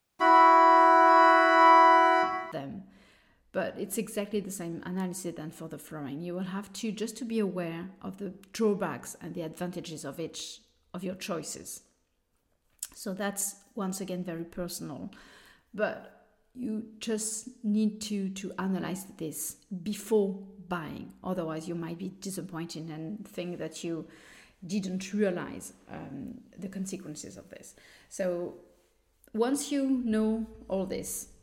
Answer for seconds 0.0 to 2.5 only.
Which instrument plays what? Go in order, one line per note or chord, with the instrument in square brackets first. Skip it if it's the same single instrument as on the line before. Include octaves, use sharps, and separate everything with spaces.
[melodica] E4 F#4 B5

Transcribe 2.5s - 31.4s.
them but it's exactly the same analysis than for the flooring you will have to just to be aware of the drawbacks and the advantages of each of your choices so that's once again very personal but you just need to to analyze this before buying otherwise you might be disappointed and think that you didn't realize um, the consequences of this. So once you know all this,